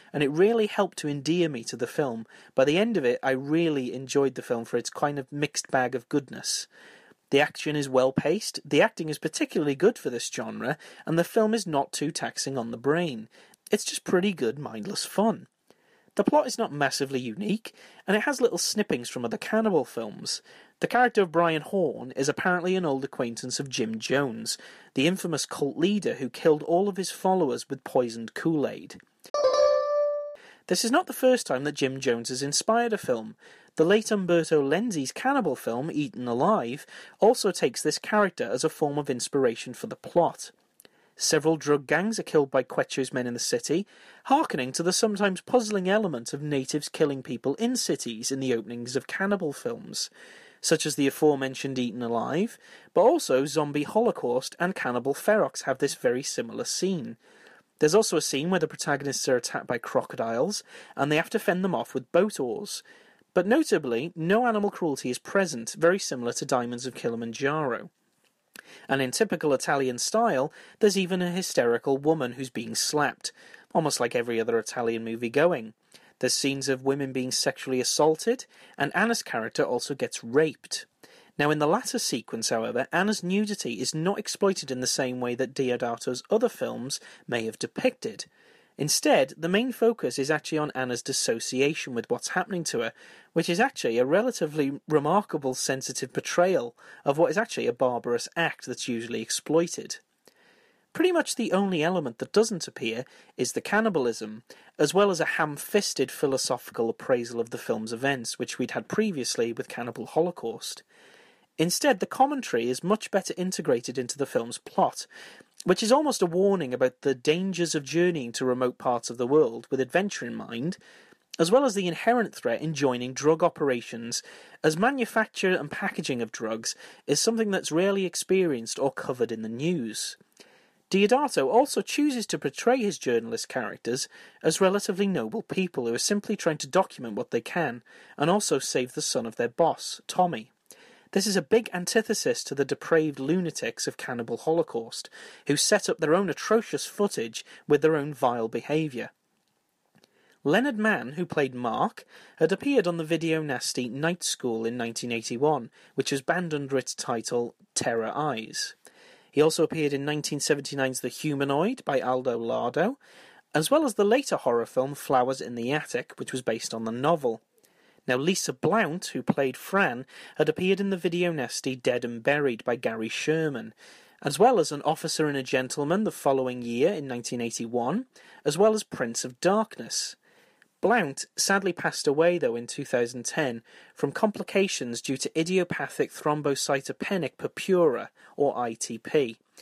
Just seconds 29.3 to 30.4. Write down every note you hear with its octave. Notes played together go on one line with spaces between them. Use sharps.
D5
C5
D5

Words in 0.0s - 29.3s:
and it really helped to endear me to the film. By the end of it, I really enjoyed the film for its kind of mixed bag of goodness. The action is well paced, the acting is particularly good for this genre, and the film is not too taxing on the brain. It's just pretty good, mindless fun. The plot is not massively unique, and it has little snippings from other cannibal films. The character of Brian Horne is apparently an old acquaintance of Jim Jones, the infamous cult leader who killed all of his followers with poisoned Kool Aid.